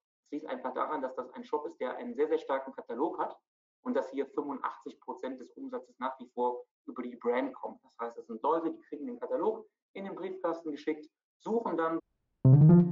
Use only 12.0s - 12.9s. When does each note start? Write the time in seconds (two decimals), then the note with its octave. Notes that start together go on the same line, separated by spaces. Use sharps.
12.45 C3
12.53 D3
12.61 D#3
12.69 F3